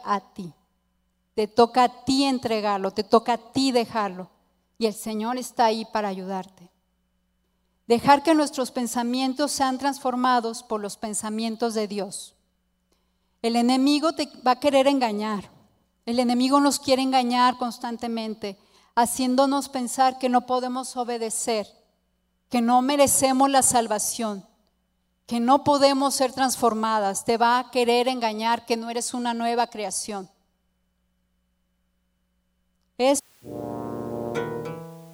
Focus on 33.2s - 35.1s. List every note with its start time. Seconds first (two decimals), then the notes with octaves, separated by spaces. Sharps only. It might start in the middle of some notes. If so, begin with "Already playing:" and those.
33.44 D2 G2 A#2
34.35 D#3 A#4 B4
34.65 E3